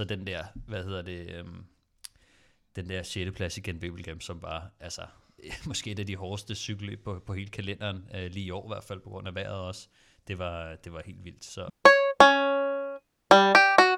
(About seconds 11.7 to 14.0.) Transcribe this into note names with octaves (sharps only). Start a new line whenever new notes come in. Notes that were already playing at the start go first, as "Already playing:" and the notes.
C#5
C#4
G3
G4
F#4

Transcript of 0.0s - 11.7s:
den der, hvad hedder det, øhm, den der 6. plads igen Wevelgem, som var altså, måske et af de hårdeste cykelløb på, på hele kalenderen, øh, lige i år i hvert fald, på grund af vejret også. Det var, det var helt vildt. Så,